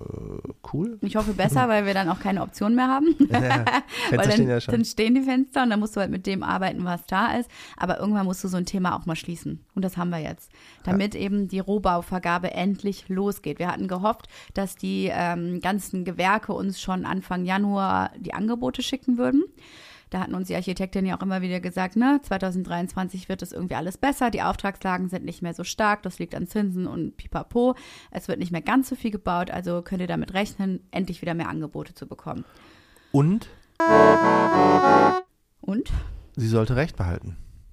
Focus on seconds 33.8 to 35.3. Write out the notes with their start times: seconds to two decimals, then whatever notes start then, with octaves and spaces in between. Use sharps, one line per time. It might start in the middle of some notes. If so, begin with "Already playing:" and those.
Already playing: E4
33.89 F#2 D3 A3
34.20 B2 F#3 A3
34.51 G2 D3 F#3 F#4
34.83 G2 E3 A3 C#4